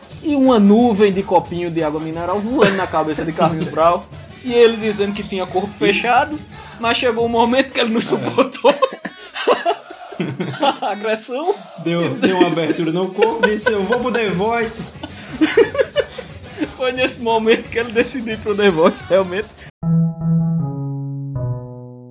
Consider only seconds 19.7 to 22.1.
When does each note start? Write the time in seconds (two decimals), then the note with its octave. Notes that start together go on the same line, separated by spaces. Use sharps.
19.83 E3
20.21 E3
20.40 E3
20.60 C#3
21.36 B2